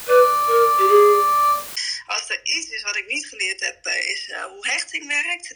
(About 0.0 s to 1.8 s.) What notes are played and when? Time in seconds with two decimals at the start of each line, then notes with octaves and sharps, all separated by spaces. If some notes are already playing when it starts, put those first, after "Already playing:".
0.07 B4 D5
0.48 A#4
0.79 G4
0.88 G#4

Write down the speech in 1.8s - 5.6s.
als er iets is wat ik niet geleerd heb, uh, is hoe hechting werkt.